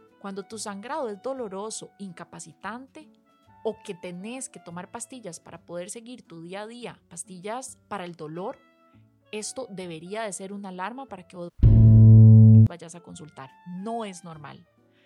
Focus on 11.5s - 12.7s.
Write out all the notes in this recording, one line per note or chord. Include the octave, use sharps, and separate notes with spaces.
A2